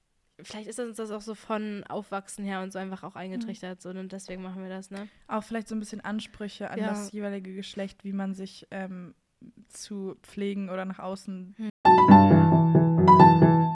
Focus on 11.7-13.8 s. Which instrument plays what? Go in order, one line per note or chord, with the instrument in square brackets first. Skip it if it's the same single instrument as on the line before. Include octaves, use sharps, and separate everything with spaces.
[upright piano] F#3 A5
B5
G2 A5
E3
E3
E3
F#2
B5
E3 A5
E3